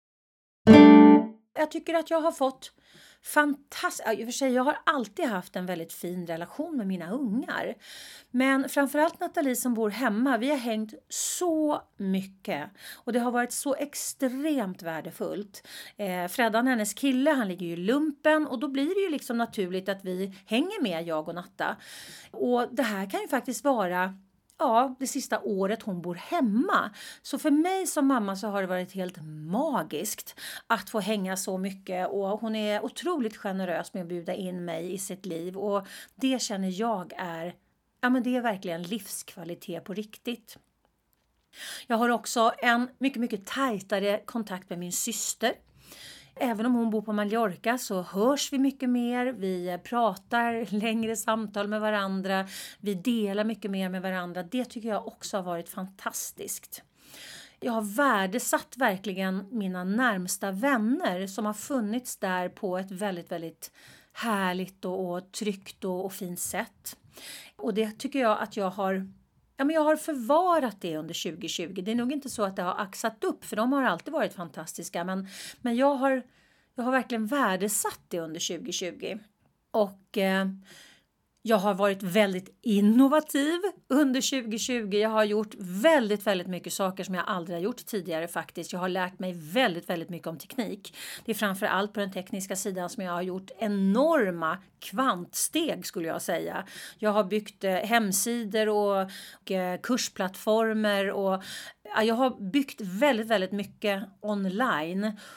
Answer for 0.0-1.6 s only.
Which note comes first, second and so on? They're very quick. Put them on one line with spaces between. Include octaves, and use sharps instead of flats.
A3 G3 D4